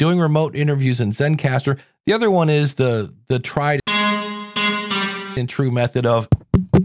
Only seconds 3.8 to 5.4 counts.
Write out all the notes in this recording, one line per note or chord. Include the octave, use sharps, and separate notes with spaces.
G#3
G#3
G3